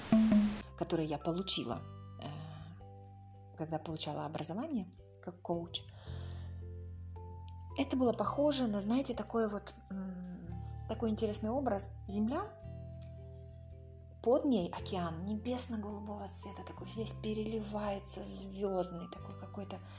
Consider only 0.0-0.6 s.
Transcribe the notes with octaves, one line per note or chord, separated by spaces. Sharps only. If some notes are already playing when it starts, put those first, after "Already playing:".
A3
G#3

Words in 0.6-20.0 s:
которые я получила, э, когда получала образование как коуч, это было похоже на, знаете, такой вот такой интересный образ. Земля, под ней океан небесно-голубого цвета, такой весь переливается, звездный, такой какой-то